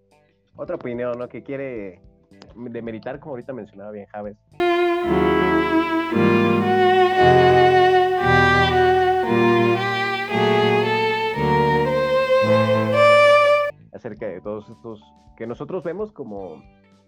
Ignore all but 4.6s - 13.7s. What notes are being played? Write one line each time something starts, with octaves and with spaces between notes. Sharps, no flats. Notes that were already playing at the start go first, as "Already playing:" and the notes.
Already playing: F4
D#2 C#3 F#3 E4
G#2 E3 G3 A#3 F4
F#4
F2 C3 E3 G#3 F#4
E2 B2 G3 G4
F#4
A#2 G3 A#3 F4
G4
A#2 F#3 A3 G#4
A4
D2 D3 F#3 A#3 A#4
C5
A2 E3 A3
D5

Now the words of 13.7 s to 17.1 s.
acerca de todos estos que nosotros vemos como